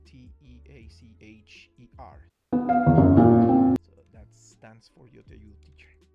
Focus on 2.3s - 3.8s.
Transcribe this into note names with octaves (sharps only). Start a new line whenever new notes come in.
B3
F5
E2
F#2
A#2
C4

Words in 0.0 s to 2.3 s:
T E A C H E R.